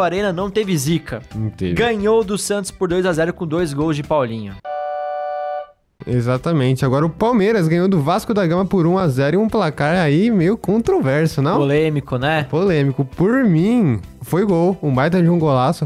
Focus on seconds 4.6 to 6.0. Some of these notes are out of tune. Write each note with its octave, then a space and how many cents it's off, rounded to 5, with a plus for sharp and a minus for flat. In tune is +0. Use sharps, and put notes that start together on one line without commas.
D5 +0 F#5 +0